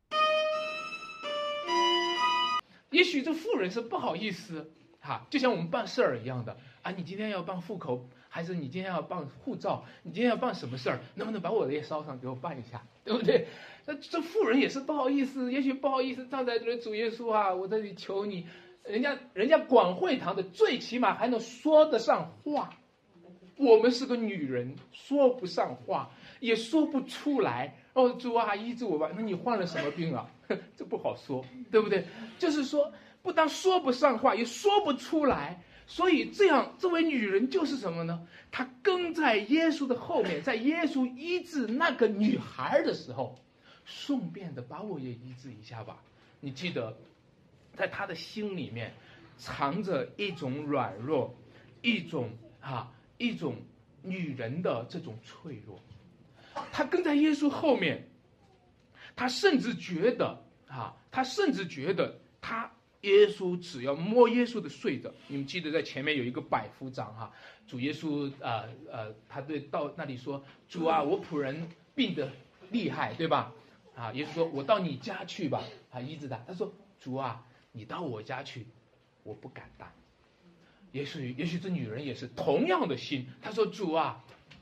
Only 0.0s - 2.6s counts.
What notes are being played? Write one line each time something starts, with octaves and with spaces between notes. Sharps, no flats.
D#5
E6
D5
F4 B5
B5 D#6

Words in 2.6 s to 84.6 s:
也许这妇人是不好意思哈，就像我们办事儿一样的啊。你今天要办户口，还是你今天要办护照？你今天要办什么事儿？能不能把我的也捎上给我办一下？对不对？那这妇人也是不好意思，也许不好意思站在这里，主耶稣啊，我这里求你。人家人家广会堂的最起码还能说得上话，我们是个女人，说不上话，也说不出来。哦，主啊，医治我吧。那你患了什么病啊？这不好说，对不对？就是说，不但说不上话，也说不出来。所以这样，这位女人就是什么呢？她跟在耶稣的后面， 在耶稣医治那个女孩的时候，顺便的把我也医治一下吧。你记得，在他的心里面藏着一种软弱，一种啊，一种女人的这种脆弱。他跟在耶稣后面，他甚至觉得啊，他甚至觉得他。耶稣只要摸耶稣的睡着，你们记得在前面有一个百夫长哈，主耶稣啊呃，他对到那里说：“主啊，我仆人病得厉害，对吧？”啊，耶稣说：“我到你家去吧。”啊，医治他。他说：“主啊，你到我家去，我不敢当。”也许也许这女人也是同样的心，她说：“主啊，